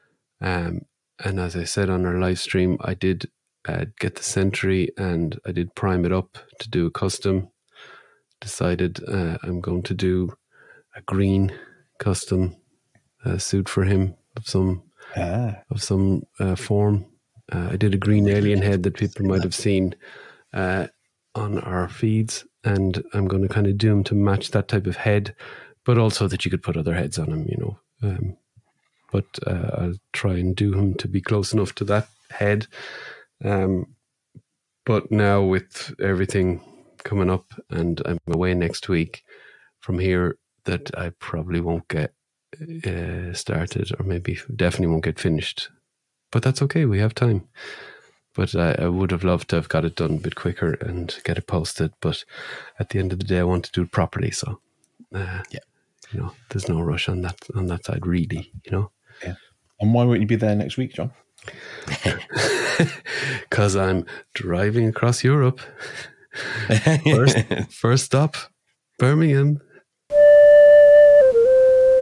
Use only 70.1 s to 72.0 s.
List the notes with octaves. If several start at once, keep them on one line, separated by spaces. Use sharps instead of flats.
D5
C5
A#4
C5